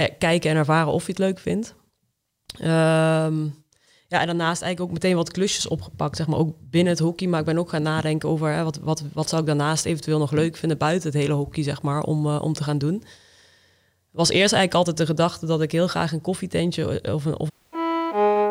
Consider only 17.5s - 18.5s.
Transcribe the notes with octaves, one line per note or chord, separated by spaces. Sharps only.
E4
G#3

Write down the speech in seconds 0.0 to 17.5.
kijken en ervaren of je het leuk vindt. Um, ja, en daarnaast eigenlijk ook meteen wat klusjes opgepakt, zeg maar, ook binnen het hockey. Maar ik ben ook gaan nadenken over hè, wat, wat, wat zou ik daarnaast eventueel nog leuk vinden buiten het hele hockey, zeg maar, om, uh, om te gaan doen. Was eerst eigenlijk altijd de gedachte dat ik heel graag een koffietentje of een, of